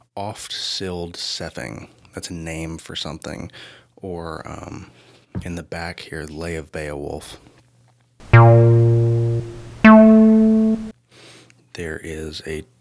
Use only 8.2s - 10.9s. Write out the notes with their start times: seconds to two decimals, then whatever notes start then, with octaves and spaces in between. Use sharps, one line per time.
8.33 A#2
9.84 A3